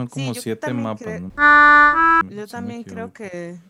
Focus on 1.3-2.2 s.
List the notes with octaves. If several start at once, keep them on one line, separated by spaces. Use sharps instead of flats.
D4
E4